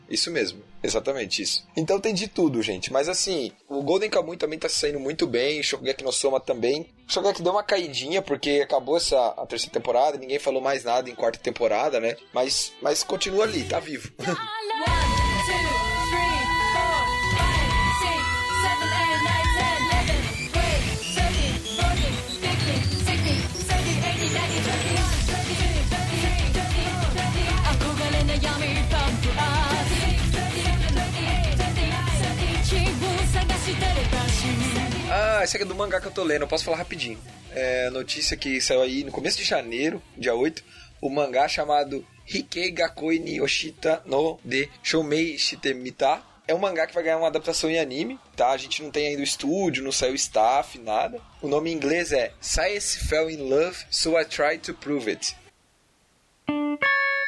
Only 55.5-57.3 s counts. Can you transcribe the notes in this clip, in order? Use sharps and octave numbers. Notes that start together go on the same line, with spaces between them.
D4
C#5 C#6 G#6 A6 C#7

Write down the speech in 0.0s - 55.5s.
Isso mesmo. Exatamente isso. Então tem de tudo, gente. Mas assim, o Golden Kamuy também tá saindo muito bem. Shokugeki no Soma também. Shokugeki deu uma caidinha porque acabou essa a terceira temporada. Ninguém falou mais nada em quarta temporada, né? Mas, mas continua ali, tá vivo. One, two, Ah, esse aqui é do mangá que eu tô lendo, eu posso falar rapidinho. É notícia que saiu aí no começo de janeiro, dia 8, o mangá chamado Hikei Gakoi ni Oshita no de Shoumei Shitemita. É um mangá que vai ganhar uma adaptação em anime, tá? A gente não tem ainda o estúdio, não saiu staff, nada. O nome em inglês é Science Fell in Love, So I Tried to Prove It.